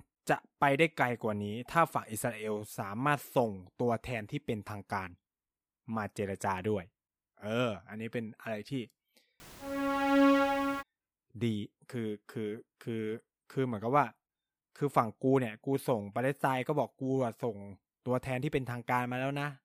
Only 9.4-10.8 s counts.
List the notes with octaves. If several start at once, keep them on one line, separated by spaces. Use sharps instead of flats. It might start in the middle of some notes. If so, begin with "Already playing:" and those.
C#4